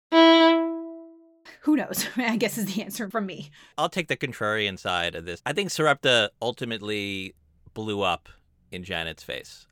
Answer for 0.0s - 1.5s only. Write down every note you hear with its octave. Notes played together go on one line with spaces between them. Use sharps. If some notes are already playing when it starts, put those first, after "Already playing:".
E4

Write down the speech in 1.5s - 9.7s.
who knows? I guess is the answer from me. I'll take the contrarian side of this. I think Sarepta ultimately blew up in Janet's face.